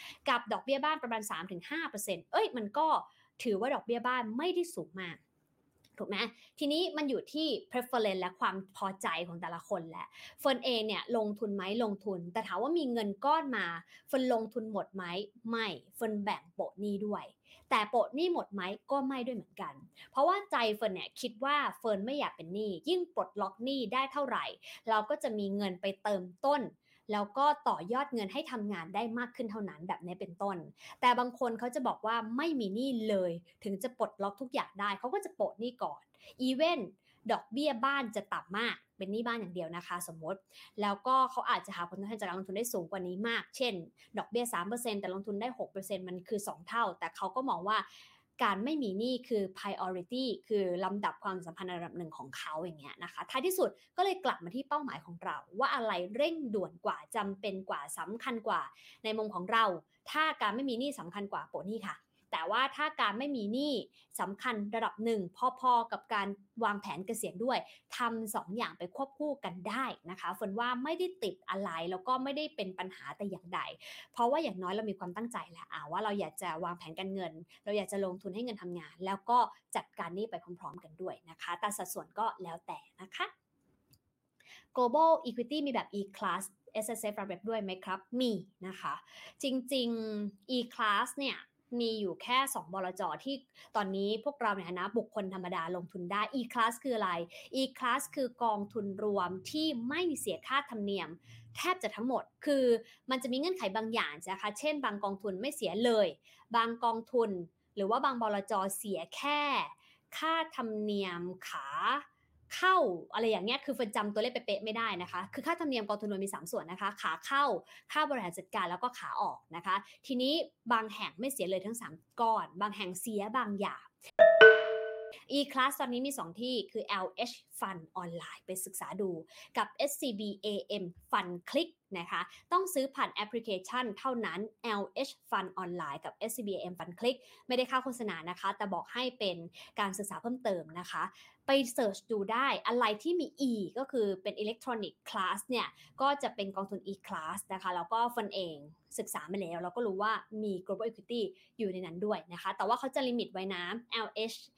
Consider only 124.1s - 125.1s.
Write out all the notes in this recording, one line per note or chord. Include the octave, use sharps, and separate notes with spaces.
D#5 E5
A4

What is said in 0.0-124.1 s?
กับดอกเบี้ยบ้านประมาณ 3-5%เอ้ยมันก็ ถือว่าดอกเบี้ยบ้านไม่ได้สูงมากถูกไหม ทีนี้มันอยู่ที่ preference และความพอใจของแต่ละคนแหละ เฟิร์นเองเนี่ยลงทุนไหมลงทุน แต่ถามว่ามีเงินก้อนมาเฟิร์นลงทุนหมดไหมไม่เฟิร์นแบ่งโปะหนี้ด้วยแต่โปะหนี้หมดไหมก็ไม่ด้วยเหมือนกันเพราะว่าใจเฟิร์นเนี่ยคิดว่าเฟิร์นไม่อยากเป็นหนี้ยิ่งปลดล็อกหนี้ได้เท่าไหร่เราก็จะมีเงินไปเติมต้นแล้วก็ต่อยอดเงินให้ทำงานได้มากขึ้นเท่านั้นแบบนี้เป็นต้นแต่บางคนเขาจะบอกว่าไม่มีหนี้เลยถึงจะปลดล็อกทุกอย่างได้เขาก็จะโปะหนี้ก่อนอีเวนดอกเบี้ยบ้านจะต่ำมากเป็นหนี้บ้านอย่างเดียวนะคะ สมมติแล้วก็เขาอาจจะหาผลตอบแทนจากการลงทุนได้สูงกว่านี้มาก เช่น ดอกเบี้ย3%แต่ลงทุนได้ 6%มันคือ 2 เท่า แต่เขาก็มองว่า การไม่มีหนี้คือ priority คือลำดับความสัมพันธ์ระดับหนึ่งของเขาอย่างเงี้ยนะคะท้ายที่สุดก็เลยกลับมาที่เป้าหมายของเรา ว่าอะไรเร่งด่วนกว่าจำเป็นกว่าสำคัญกว่า ในมุมของเราถ้าการไม่มีหนี้สำคัญกว่าโปรนี่ค่ะแต่ว่าถ้าการไม่มีหนี้สำคัญระดับหนึ่งพอๆกับการวางแผนเกษียณด้วยทำสองอย่างไปควบคู่กันได้นะคะฝนว่าไม่ได้ติดอะไรแล้วก็ไม่ได้เป็นปัญหาแต่อย่างใดเพราะว่าอย่างน้อยเรามีความตั้งใจแล้วว่าเราอยากจะวางแผนการเงินเราอยากจะลงทุนให้เงินทำงาน แล้วก็จัดการหนี้ไปพร้อม ๆ กันด้วยนะคะแต่สัดส่วนก็แล้วแต่นะคะ global equity มีแบบ e-class S S F รับแบบด้วยไหมครับ มี นะคะจริง ๆ e-class เนี่ย มีอยู่แค่ 2 บลจที่ ตอนนี้พวกเราในฐานะบุคคลธรรมดาลงทุนได้ e-class คืออะไร e-class คือกองทุนรวมที่ไม่มีเสียค่าธรรมเนียม แทบจะทั้งหมด คือมันจะมีเงื่อนไขบางอย่างนะคะ เช่น บางกองทุนไม่เสียเลยบางกองทุนหรือว่าบางบลจเสียแค่ค่าธรรมเนียมขาเข้า อะไรอย่างเงี้ยคือเฟินจำตัวเลขเป๊ะไม่ได้นะคะ คือค่าธรรมเนียมกองทุนรวมมี 3 ส่วนนะคะ ขาเข้า ค่าบริหารจัดการแล้วก็ขาออกนะคะ ทีนี้ บางแห่งไม่เสียเลยทั้ง 3ก้อน บางแห่งเสียบางอย่าง